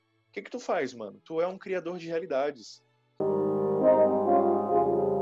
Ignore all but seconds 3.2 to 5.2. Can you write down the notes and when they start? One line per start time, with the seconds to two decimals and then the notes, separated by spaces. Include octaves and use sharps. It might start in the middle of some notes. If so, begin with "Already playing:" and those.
Already playing: G#2 D#3 G3
3.81 G#2 G3 C4 D#4
4.24 C#4 F4
4.67 F2 C#3 G3 F4 G#4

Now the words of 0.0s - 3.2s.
O que, que tu faz, mano? Tu é um criador de realidades